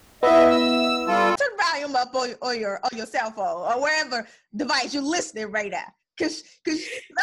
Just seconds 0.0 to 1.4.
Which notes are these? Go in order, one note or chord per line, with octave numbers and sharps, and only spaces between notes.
B3 E4 D#5 E5
E6
G3 F4 A4